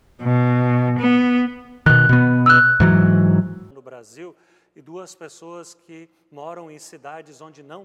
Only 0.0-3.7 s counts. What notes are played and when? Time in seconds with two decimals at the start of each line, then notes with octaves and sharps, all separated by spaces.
0.22 B2
0.99 B3
1.86 B2 D#3 F#6
2.09 B2 B3
2.46 E6 F#6
2.80 G#2 E3 F#3